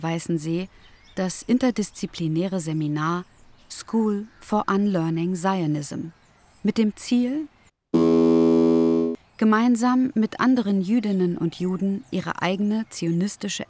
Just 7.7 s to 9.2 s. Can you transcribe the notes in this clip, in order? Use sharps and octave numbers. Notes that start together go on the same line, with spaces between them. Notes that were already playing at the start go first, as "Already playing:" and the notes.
E2